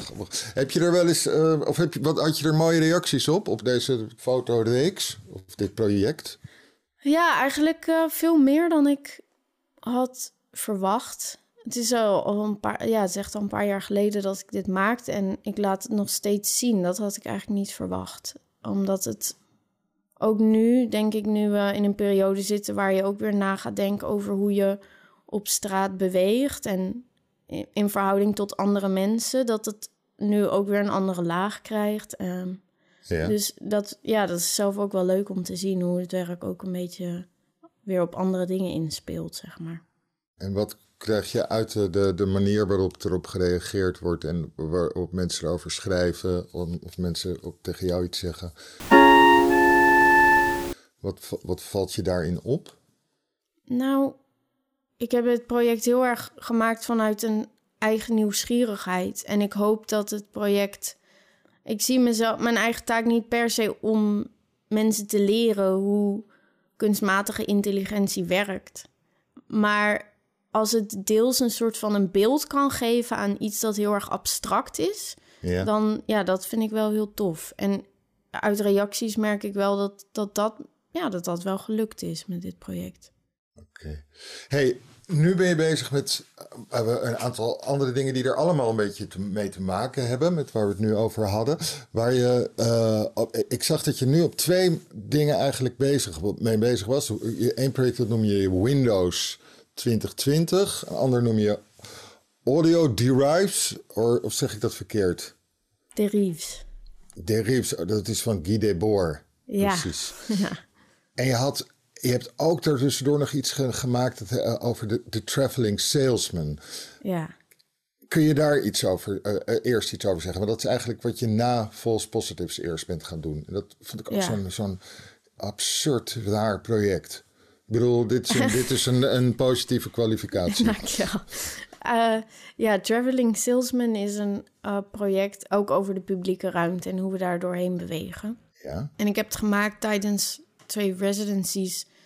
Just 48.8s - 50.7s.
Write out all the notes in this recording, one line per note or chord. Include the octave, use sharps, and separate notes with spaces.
C#4 F4 G#4 A#5
A5